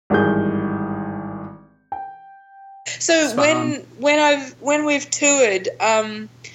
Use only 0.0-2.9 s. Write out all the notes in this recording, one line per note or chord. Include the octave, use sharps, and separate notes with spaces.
G#1 G2 D#3 E3 G#4 G6
G5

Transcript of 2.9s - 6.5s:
So Spot when on. when I've when we've toured, um,